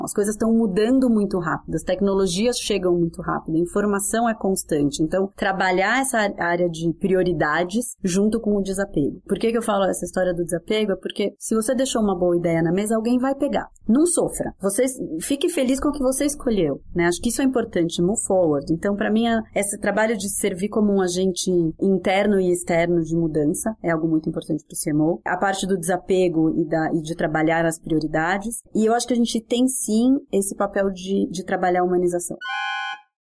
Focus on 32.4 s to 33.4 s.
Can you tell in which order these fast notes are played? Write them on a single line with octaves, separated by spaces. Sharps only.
F#6 C6 G5 G#5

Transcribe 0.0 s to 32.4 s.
As coisas estão mudando muito rápido, as tecnologias chegam muito rápido, a informação é constante. Então, trabalhar essa área de prioridades junto com o desapego. Por que, que eu falo essa história do desapego? É porque se você deixou uma boa ideia na mesa, alguém vai pegar. Não sofra. Você fique feliz com o que você escolheu, né? Acho que isso é importante, move forward. Então, para mim, esse trabalho de servir como um agente interno e externo de mudança é algo muito importante para o CMO. A parte do desapego e, da, e de trabalhar as prioridades. E eu acho que a gente tem sim esse papel de, de trabalhar a humanização.